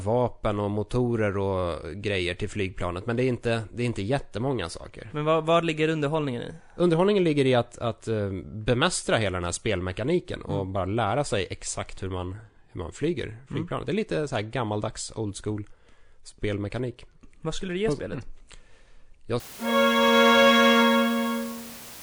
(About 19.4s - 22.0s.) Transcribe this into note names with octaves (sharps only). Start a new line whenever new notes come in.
A#3 C#5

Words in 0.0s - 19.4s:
vapen och motorer och grejer till flygplanet. Men det är inte, det är inte jättemånga saker. Men vad, vad ligger underhållningen i? Underhållningen ligger i att, att eh, bemästra hela den här spelmekaniken och Mm. bara lära sig exakt hur man, hur man flyger flygplanet. Det är lite så här gammaldags, old school spelmekanik. Vad skulle du ge spelet? Jag